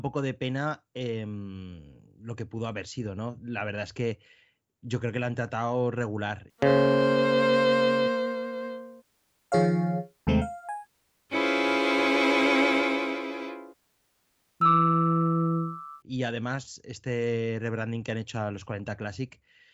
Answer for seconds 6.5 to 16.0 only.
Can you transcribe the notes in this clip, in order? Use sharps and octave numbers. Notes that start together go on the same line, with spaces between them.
C#3 A#3 C5
D#3 F3 G#4 C#5 F5
D#2 C3 G#3 A3 C4
F5
G#5
C#4 E4 F4 G#4 B4 C5
E3 D6 E6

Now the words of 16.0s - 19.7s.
y además este rebranding que han hecho a los 40 Classic,